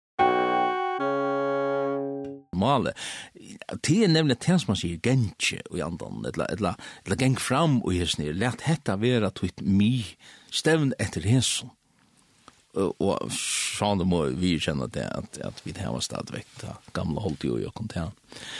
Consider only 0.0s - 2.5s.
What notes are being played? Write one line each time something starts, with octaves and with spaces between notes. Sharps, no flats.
B1 F#4 G5
C#3 C#4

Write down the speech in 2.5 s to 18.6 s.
og male. Det er nemlig det som man sier, gengje i andan, eller, eller, eller geng fram og hins nir, let hetta vera tuit mi, stevn etter hesson. Og sånn det må vi kjenne det, at, at vi det var stadvekt, da, gamle holdt jo i jo kontan.